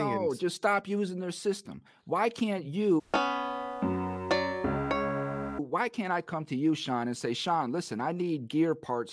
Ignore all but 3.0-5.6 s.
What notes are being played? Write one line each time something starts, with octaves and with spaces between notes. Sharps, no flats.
B3 C#4
F#2
F#3 D5
C#2
C#5